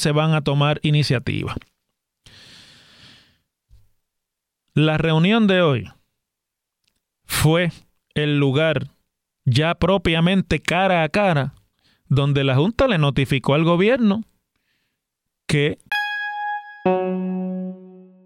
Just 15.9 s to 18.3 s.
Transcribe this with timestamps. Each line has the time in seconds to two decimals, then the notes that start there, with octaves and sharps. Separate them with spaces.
15.92 G#5 G#6
16.86 F#3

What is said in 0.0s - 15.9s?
se van a tomar iniciativas. La reunión de hoy fue el lugar ya propiamente cara a cara donde la Junta le notificó al gobierno que